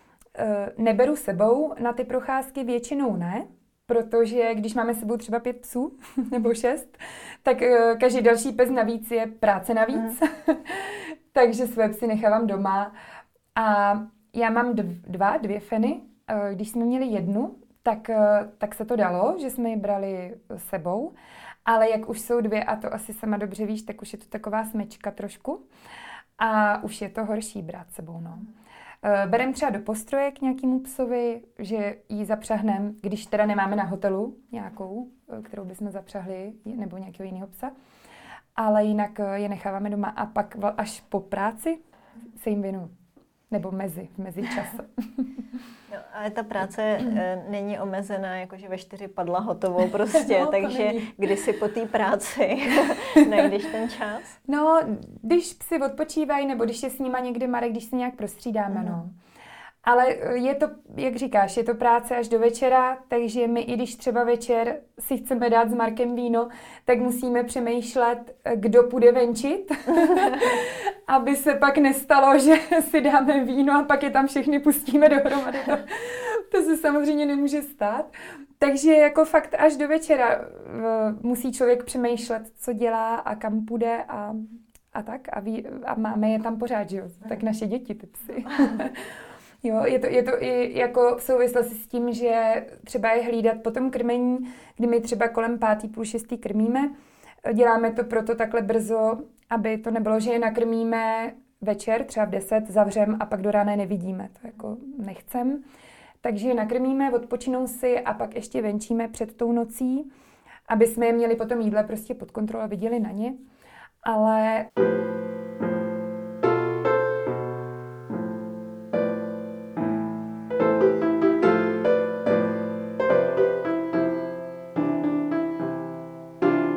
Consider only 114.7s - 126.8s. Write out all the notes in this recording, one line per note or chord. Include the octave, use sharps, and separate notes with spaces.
A2 F3 G4 B4
A2 F3
B2 F4 A4
A4 C5
B2
A2 F3
A2 F3 B4 D5
A2 E3
B4
A2 E3 A4 C5
G4 B4
E4
E4 G4
A2 F3 F4 A4
B4 D5
A2 F3 B4 D5
C5
C3 F3 B4 D5
G4 B4
E4
C3 F3 E4
C3 E3 D4
D4
E4
C3 E3
C3 E3 D4 F4